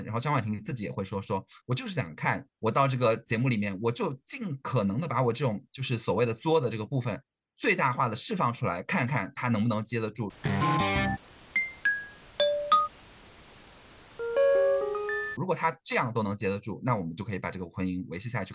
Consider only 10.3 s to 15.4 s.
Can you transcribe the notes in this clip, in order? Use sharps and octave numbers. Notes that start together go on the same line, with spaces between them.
D2 G2 C#3
D3 E3 G#5 C6
G2 G3 G4
C2 G#2 G5 A6
C7
G#6
D5
D#6
A#4
C#5
G4
G#4
D#6
A6